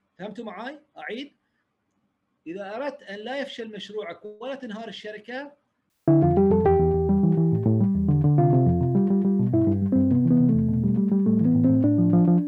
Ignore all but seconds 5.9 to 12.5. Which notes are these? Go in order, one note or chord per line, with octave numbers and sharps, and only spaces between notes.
D3 E4
F2 F4
G3 G4
F2 A4
E2 G4
E2
E2
G3
E3
E3
A2
A2
G3
E2
D3
D3
C3 F4
C3
F2
C3
G3
G3
G3
B2
G2 E4
G2
G3
G2 C4
C3 B3
E3
B3
C3
A3
E2
B2
G3
G3
G3
A2 A3
E3
B3
A2
C4
A2
A2 D4
F3
F3
F3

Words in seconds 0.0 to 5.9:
فهمتوا معي أعيد. إذا أردت أن لا يفشل مشروعك ولا تنهار الشركة